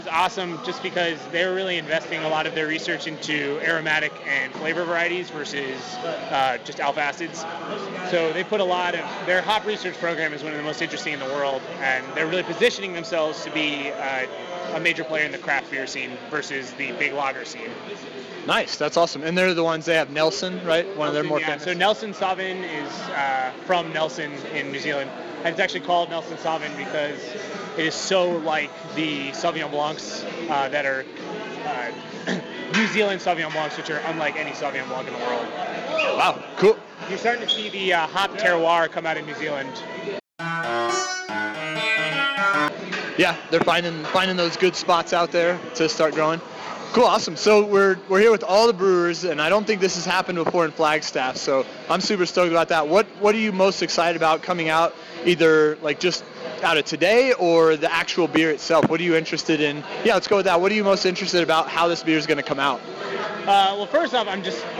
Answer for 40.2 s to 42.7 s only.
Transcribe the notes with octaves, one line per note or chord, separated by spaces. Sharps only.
E3
A#2
F#4
G#2
D#3
A3
D#3
C#4
G3
D3